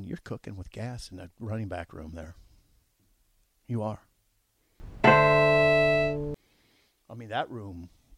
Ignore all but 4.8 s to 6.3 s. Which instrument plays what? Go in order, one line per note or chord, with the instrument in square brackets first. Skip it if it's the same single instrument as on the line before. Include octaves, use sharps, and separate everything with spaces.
[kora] D3 C5 [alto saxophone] E5